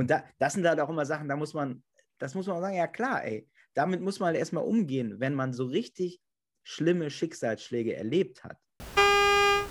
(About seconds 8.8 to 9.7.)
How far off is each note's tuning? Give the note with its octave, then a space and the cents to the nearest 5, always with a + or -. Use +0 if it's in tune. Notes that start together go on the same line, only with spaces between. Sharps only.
G#4 -45